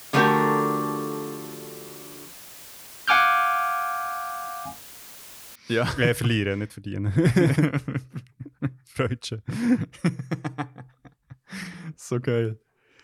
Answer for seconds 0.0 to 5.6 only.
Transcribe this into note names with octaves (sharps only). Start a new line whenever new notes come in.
D3 F3 A3 F#4 G4 A#4
F5 F#5 G#5 D6 F6 G6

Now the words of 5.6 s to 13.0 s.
Ja. Äh, verlieren, nicht verdienen. Freudchen. so geil.